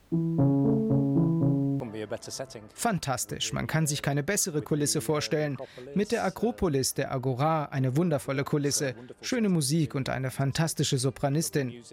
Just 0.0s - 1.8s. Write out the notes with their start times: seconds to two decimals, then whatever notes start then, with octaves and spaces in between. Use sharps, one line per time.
0.12 E3
0.38 C#3
0.64 A3
0.90 C#3
1.15 E3
1.41 C#3